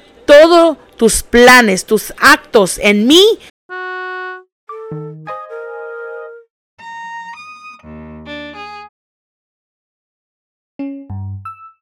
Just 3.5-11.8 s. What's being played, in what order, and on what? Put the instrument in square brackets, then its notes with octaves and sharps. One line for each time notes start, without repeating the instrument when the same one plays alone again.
[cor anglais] F#4
[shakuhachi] A4 [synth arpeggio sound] D6
[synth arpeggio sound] D#3
[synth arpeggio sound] C5 D#5 G#5 [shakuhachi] D#6
[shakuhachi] A#4
[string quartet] A#5
D#6
D#2
D4
G#4
[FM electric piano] C#4
G2
E6